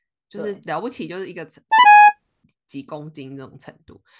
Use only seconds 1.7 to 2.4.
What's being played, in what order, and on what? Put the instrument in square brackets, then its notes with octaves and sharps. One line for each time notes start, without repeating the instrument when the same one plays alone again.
[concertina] A5
B5
G#5